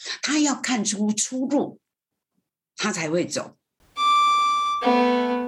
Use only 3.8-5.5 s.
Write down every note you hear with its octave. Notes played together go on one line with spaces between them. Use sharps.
D6
A3 B3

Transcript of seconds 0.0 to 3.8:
他要看出出路，他才会走。